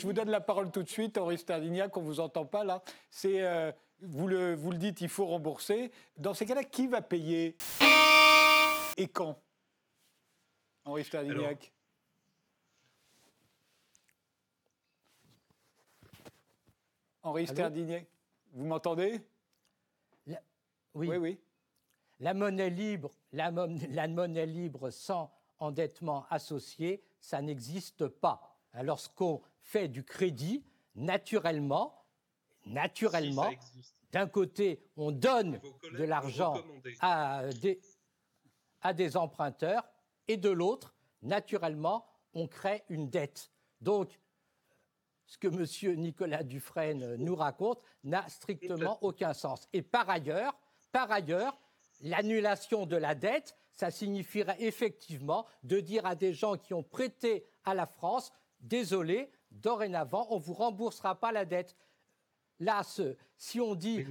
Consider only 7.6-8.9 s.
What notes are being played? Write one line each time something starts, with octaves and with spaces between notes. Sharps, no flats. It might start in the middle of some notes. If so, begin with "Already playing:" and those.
D#4 D6